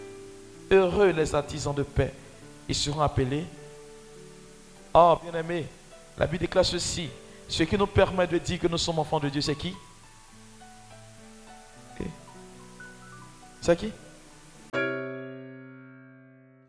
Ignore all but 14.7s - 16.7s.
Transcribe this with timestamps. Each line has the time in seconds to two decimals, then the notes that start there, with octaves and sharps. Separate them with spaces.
14.73 C3 C#5 F6 G#6 D7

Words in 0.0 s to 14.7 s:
Heureux les artisans de paix, ils seront appelés. Oh, bien-aimé, la Bible déclare ceci. Ce qui nous permet de dire que nous sommes enfants de Dieu, c'est qui? C'est qui?